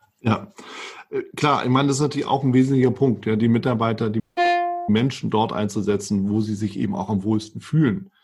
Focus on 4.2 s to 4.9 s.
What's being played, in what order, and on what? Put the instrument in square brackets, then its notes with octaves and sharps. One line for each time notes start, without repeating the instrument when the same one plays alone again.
[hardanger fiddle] F4